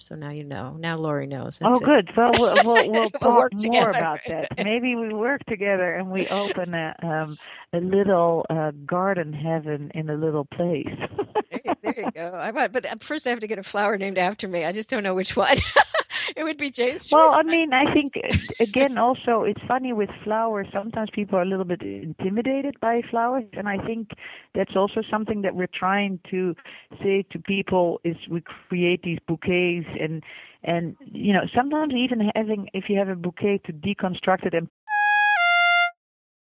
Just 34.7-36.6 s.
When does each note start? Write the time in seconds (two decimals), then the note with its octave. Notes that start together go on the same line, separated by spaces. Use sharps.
34.90 G#5
35.37 F5